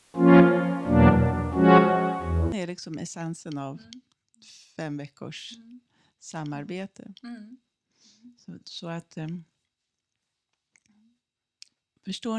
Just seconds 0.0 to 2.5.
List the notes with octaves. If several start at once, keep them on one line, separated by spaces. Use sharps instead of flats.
F3 A#3 C#4 F4
E2 B2 F#3 A#3 D4
F3 G#3 C#4 F#4
E2